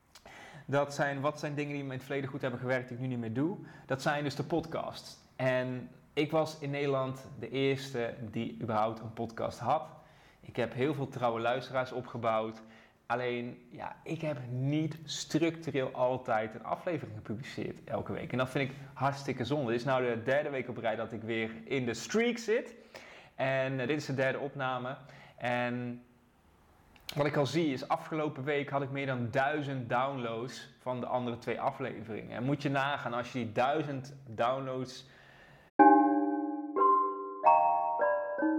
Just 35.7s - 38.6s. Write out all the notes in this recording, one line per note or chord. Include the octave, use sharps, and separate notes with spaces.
D4 D#4 G4 C#5 F5 G#5
G4 B4 C6
D#5 F5 G5 A#5 C#6
B4 D5 B5
D#4 C#5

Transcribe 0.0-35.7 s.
dat zijn, wat zijn dingen die me in het verleden goed hebben gewerkt die ik nu niet meer doe? Dat zijn dus de podcasts. En ik was in Nederland de eerste die überhaupt een podcast had. Ik heb heel veel trouwe luisteraars opgebouwd. Alleen, ja, ik heb niet structureel altijd een aflevering gepubliceerd elke week. En dat vind ik hartstikke zonde. Dit is nou de derde week op rij dat ik weer in de streak zit. En uh, dit is de derde opname. En wat ik al zie is, afgelopen week had ik meer dan duizend downloads van de andere twee afleveringen. En moet je nagaan, als je die duizend downloads